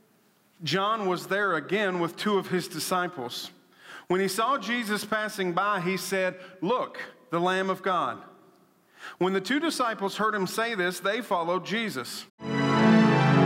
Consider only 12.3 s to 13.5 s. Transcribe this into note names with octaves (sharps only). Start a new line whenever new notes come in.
F#2 C#3 E3 A3 B5
A5
F#2 C#3 E3 G5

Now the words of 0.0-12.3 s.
John was there again with two of his disciples. When he saw Jesus passing by, he said, Look, the Lamb of God. When the two disciples heard him say this, they followed Jesus.